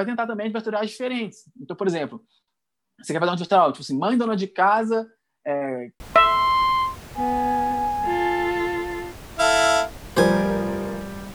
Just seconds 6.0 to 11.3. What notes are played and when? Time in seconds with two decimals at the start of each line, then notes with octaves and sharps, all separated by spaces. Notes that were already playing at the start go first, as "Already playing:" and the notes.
6.16 E5 C6
7.16 B3 G#5
8.05 F4 A4
9.39 E4 A4 F5
10.17 F1 F3 G3 A#4 C5 G#5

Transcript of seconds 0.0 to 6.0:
tentar também advertoriais diferentes. Então, por exemplo, você quer fazer um advertorial, tipo assim, mãe dona de casa é,